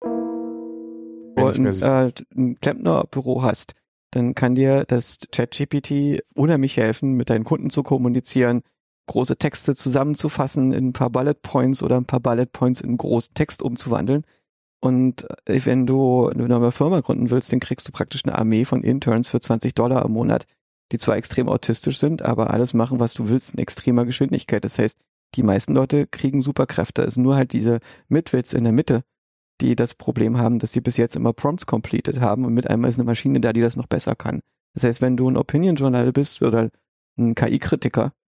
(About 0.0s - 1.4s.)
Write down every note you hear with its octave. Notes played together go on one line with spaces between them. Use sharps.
A#3 E4 B4